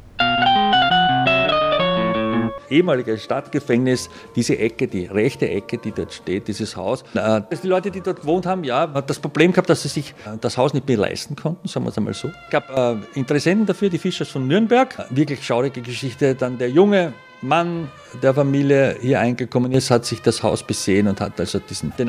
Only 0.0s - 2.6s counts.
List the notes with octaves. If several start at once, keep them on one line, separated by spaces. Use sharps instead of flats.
B2 F5
B2 F#5
G5
G#3
C3 F#5
F5
F3 F#5
C3
F#3 E5
D3 E5
D#5
D3
D5
F3 C#5
A2
A2
A#2